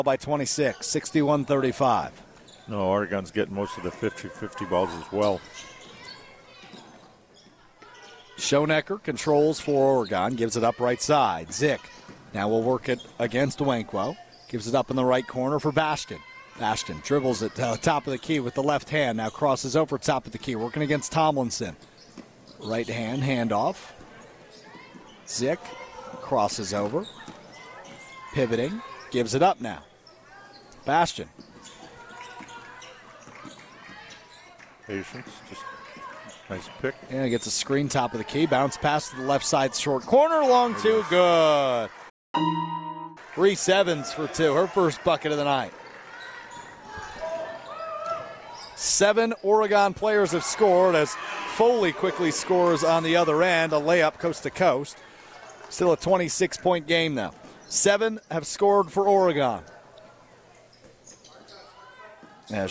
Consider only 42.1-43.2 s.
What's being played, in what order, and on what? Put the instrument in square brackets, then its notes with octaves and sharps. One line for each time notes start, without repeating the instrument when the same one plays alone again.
[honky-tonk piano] E3 D#4 A#5 B5